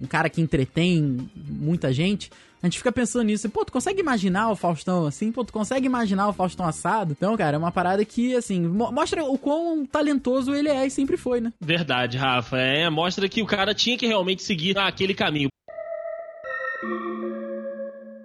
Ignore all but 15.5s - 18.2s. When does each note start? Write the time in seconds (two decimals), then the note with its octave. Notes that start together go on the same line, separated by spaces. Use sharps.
15.68 D#5 E5
16.44 C5 E6 A#6
16.82 A3 F4 C#6 D6
17.23 C#5